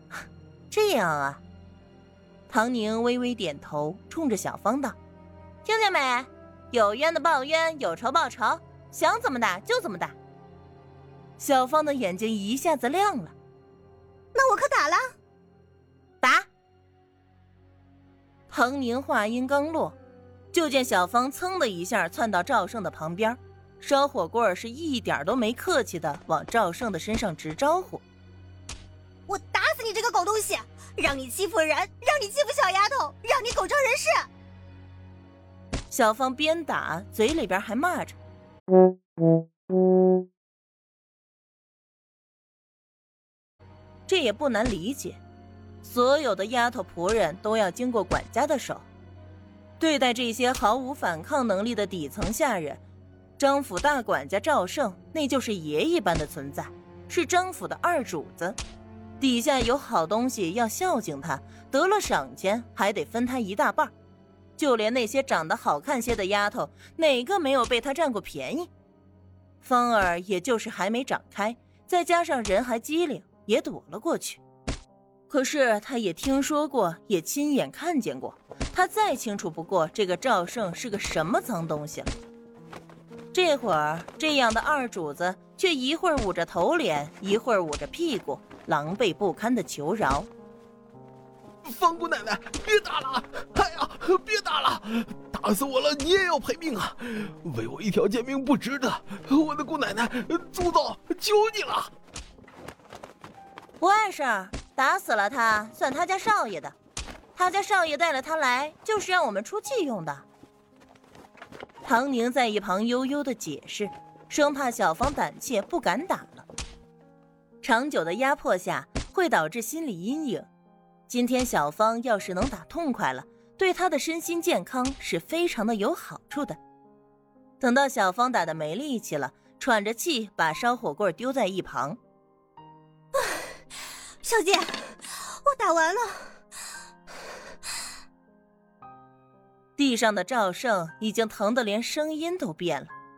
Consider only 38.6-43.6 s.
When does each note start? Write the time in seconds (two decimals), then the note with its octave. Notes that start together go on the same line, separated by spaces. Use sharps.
38.70 F#3
39.20 E3
39.70 F#3